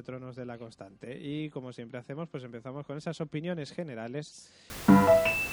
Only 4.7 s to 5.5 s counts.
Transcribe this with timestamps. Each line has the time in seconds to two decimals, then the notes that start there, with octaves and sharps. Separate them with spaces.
4.88 G2
5.07 E5
5.25 E7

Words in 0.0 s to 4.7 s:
Tronos de la Constante. Y como siempre hacemos, pues empezamos con esas opiniones generales,